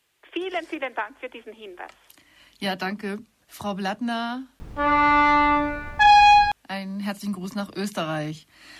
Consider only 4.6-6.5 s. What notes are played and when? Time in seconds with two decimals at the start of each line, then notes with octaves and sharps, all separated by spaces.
4.78 D4
6.00 G#5